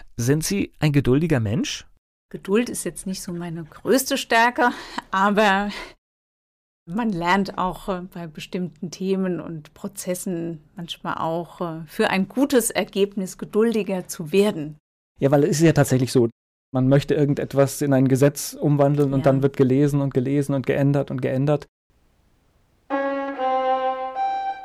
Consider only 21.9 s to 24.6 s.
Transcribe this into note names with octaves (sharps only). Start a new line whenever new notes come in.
C#4
C4
G5